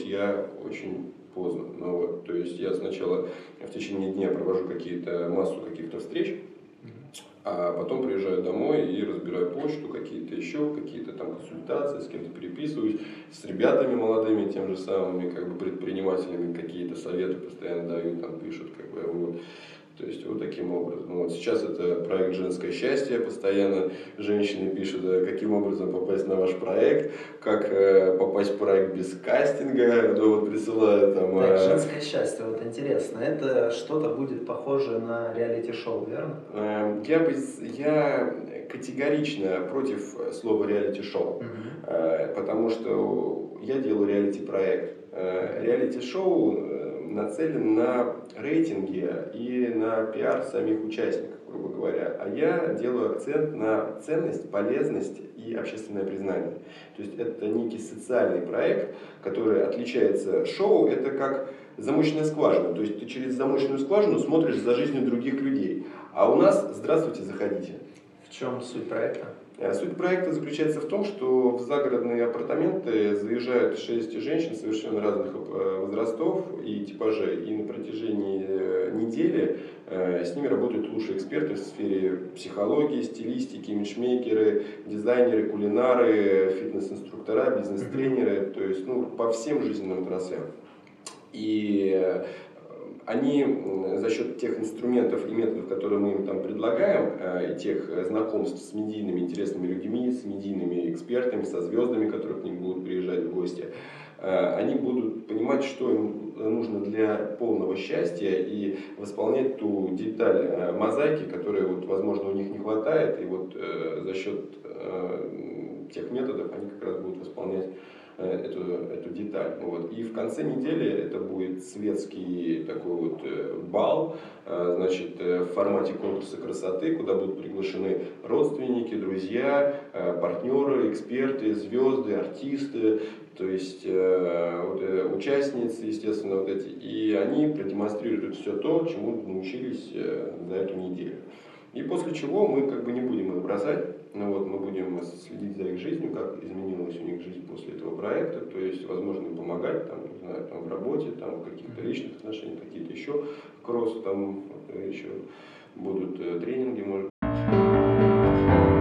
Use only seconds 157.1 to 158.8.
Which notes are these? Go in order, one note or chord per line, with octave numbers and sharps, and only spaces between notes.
A#1
A2 G3
A#1
A2 G3
G1
F2 E3 G3 C4